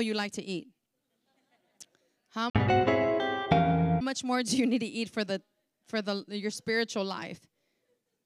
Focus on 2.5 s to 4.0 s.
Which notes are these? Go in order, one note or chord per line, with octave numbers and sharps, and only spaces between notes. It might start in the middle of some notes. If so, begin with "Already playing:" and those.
G#2 B2 G3
F#4 C5 F#5
C4 E4 G#4 C#5 E5
G4
F2 E3 C#4 A#4 F5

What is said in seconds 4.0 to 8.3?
much more do you need to eat for the for the your spiritual life